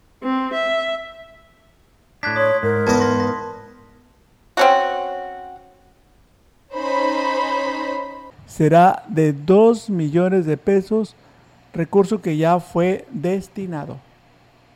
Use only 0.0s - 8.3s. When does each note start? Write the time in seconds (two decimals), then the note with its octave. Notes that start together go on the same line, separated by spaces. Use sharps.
0.23 C4
0.54 E5
2.23 A2 D4 F#6 G#6 B6
2.36 C#5 C6 D#6
2.63 G#2 A#4
2.87 E2 D#5 A5
3.00 C6 A#6
3.20 A#6
4.57 C4 C#4 F#4
6.74 C#4 D#4 C5 B5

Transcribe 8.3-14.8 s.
será de 2 millones de pesos, recurso que ya fue destinado.